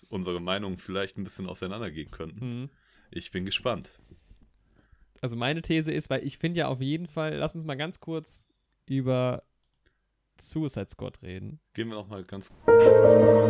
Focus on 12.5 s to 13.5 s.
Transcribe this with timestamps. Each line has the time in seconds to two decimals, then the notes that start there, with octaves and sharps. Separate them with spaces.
12.68 A2 A3 D#4 A#4
12.86 A4 C5
13.04 A#4 D5
13.22 A#4 D5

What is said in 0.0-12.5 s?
unsere Meinungen vielleicht ein bisschen auseinandergehen könnten. Hm. Ich bin gespannt. Also meine These ist, weil ich finde ja auf jeden Fall, lass uns mal ganz kurz über Suicide Squad reden. Gehen wir noch mal ganz